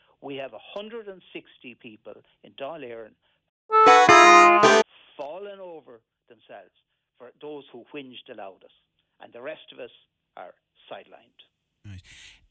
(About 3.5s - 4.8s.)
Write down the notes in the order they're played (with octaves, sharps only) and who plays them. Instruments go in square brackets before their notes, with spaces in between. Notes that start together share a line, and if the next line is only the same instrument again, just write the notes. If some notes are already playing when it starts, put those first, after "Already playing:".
[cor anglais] A4
[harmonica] F#4 G#5 [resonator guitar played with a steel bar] B4 F#5
[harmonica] D#3 D#5 A#5 [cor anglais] E4 [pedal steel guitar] F4 [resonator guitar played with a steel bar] G#4
[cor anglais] G#3
[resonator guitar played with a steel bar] A3 G4 [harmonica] B3 C4 G5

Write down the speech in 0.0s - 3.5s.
We have 160 people in Dáil Éireann